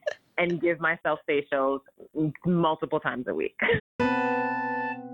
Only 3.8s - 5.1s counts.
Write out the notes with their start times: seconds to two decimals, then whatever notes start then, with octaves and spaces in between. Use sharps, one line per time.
4.00 B3 C4 B4 A5